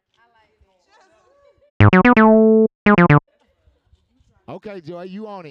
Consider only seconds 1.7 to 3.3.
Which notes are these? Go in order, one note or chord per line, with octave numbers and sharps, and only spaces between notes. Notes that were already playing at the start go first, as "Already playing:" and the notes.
G#2
F#3
B3
A3
G#3
F3
D3